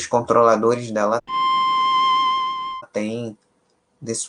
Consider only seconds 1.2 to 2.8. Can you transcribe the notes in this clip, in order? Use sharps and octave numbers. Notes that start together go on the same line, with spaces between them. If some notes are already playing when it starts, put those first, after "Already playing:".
C6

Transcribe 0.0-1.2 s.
os controladores dela